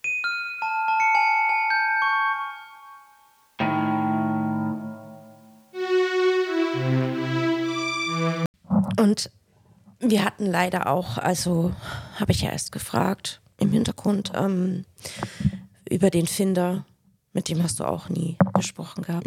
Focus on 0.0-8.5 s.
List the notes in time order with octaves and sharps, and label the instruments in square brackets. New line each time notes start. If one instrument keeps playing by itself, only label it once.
[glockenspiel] D#7
F6
A5
A5
C#7
G#5
G#5
G6
C#6
[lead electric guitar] A2 D#3
[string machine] F#4
E4
C3
E4
D6
E3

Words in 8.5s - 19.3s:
Und wir hatten leider auch, also habe ich ja erst gefragt im Hintergrund, ähm, über den Finder mit dem hast du auch nie gesprochen gehabt.